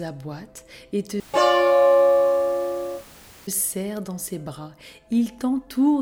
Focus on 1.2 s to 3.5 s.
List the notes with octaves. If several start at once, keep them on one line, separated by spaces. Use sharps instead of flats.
C#4 F4 D5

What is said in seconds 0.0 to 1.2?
la boîte et te